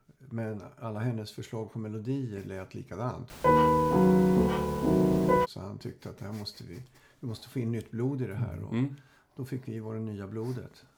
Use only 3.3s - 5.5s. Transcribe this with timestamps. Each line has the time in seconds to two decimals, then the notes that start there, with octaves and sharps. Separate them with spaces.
3.44 D#2 B4
3.91 C#3 F#3
4.36 D2
4.83 C3 D#3 F#3
5.29 B4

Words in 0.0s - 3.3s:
Men alla hennes förslag på melodier lät likadant.